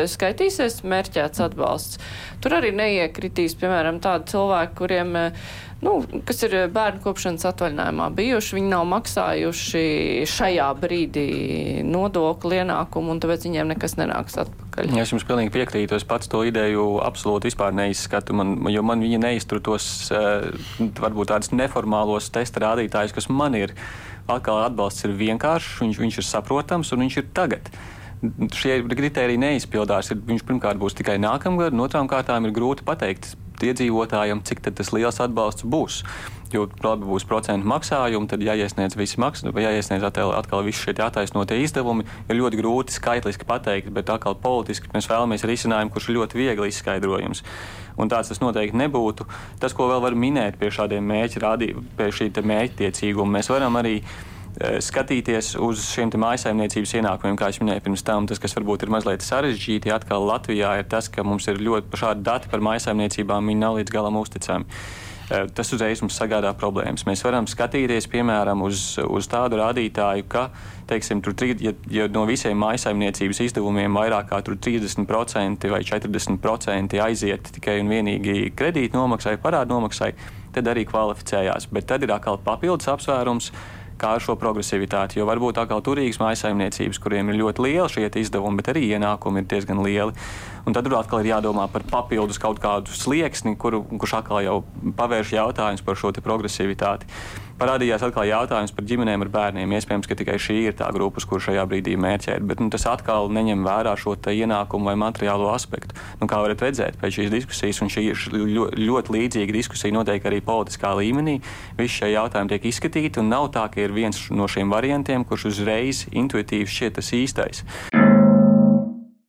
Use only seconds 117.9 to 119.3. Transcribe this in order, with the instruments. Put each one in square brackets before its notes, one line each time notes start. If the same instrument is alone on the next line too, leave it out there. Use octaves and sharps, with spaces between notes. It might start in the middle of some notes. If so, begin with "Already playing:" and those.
[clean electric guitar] D#2 G#2